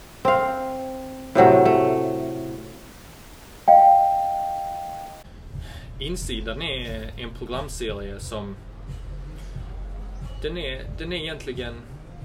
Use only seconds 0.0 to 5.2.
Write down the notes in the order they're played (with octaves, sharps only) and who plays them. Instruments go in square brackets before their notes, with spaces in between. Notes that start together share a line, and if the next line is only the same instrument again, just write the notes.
[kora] C4 F5
A2 C3 F#3 A3
A3
[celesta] D#5 F5 G5